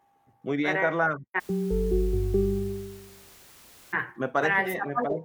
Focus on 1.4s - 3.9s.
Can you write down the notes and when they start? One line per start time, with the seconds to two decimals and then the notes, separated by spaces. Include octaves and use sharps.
1.49 F#3 G4
1.70 G1 A4
1.91 G1 F#4
2.13 G2 F#4
2.34 G3 G4